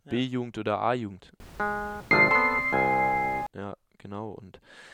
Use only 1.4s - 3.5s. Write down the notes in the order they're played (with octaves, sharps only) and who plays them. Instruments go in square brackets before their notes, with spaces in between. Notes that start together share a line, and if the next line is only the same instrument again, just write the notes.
[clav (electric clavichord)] G#3
[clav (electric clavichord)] G#1 C3 F3 [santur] C4 D5 D#6 [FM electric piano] C7
[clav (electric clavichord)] B3 A4 [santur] C6 E6
[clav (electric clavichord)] C2 [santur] G#5